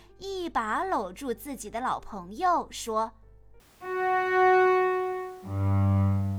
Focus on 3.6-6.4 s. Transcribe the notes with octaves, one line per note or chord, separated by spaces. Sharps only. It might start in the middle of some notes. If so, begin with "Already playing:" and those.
F#4
G2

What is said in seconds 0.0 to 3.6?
一把搂住自己的老朋友，说